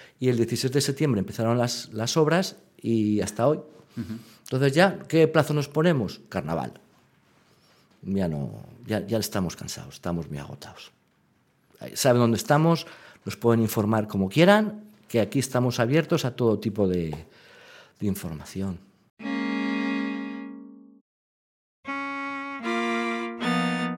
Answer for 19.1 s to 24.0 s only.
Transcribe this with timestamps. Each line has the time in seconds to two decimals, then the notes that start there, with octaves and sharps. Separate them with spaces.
19.22 G#3 A#3 C#4
21.85 C#4
22.62 A#3 F4 B5 D6
23.37 F3 A#3 B3 D#4 A6